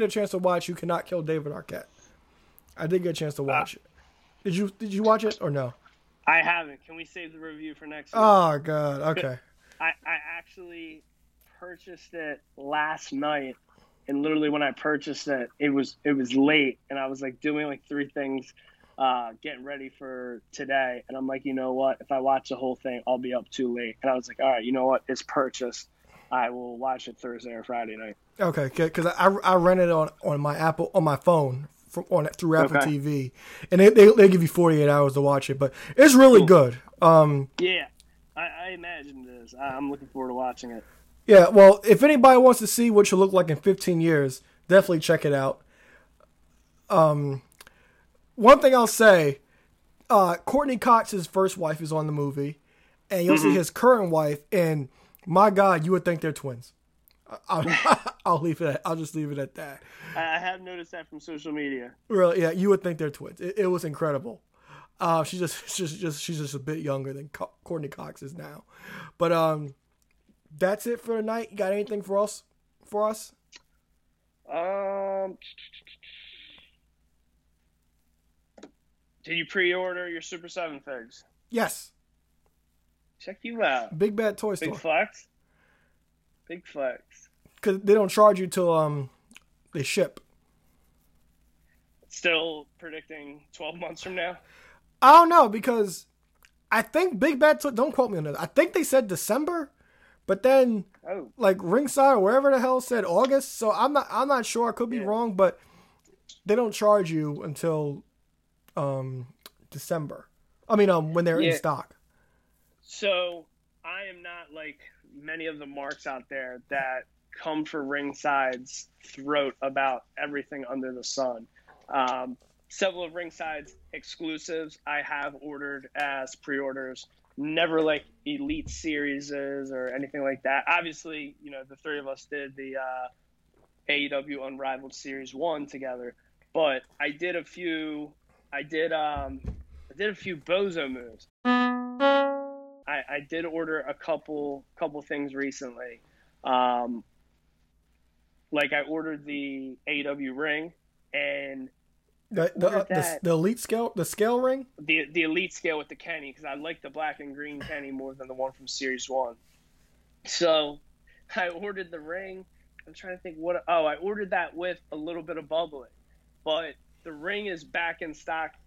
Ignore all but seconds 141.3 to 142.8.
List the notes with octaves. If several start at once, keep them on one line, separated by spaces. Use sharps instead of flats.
B3
C#4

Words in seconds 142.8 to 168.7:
I, I did order a couple couple things recently. Um, like I ordered the AEW ring, and the the, uh, the, the, elite scale, the scale ring, the the elite scale with the Kenny, because I like the black and green Kenny more than the one from Series One. So, I ordered the ring. I'm trying to think what. Oh, I ordered that with a little bit of bubbly, but the ring is back in stock.